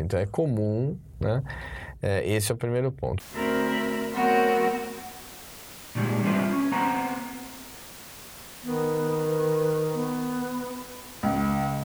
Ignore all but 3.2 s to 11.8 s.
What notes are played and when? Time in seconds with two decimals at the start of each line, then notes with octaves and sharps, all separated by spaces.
3.32 D2 C4 A#4 E5 B5
4.14 F#3 A3 B3 C4 F#4 A#4
5.95 A#2 D#3 E3 G3 G#3
6.23 G3 C4 D4 F4 B4 E5
6.52 C#4
6.72 B3 C4 B4 C5 F#5 A#5
8.63 D#3 B3
9.27 B4
9.94 B3
11.23 C#2